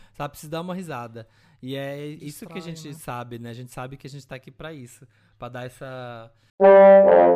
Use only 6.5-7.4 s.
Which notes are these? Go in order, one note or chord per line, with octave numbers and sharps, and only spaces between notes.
G3
F2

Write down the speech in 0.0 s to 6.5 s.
sabe, precisa dar uma risada. E é isso que a gente né? sabe, né? A gente sabe que a gente tá aqui pra isso, pra dar essa,